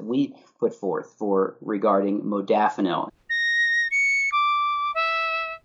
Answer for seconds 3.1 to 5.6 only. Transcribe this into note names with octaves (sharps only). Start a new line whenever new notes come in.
A#6
C#7
D6
E5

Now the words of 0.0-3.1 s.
we put forth for regarding modafinil.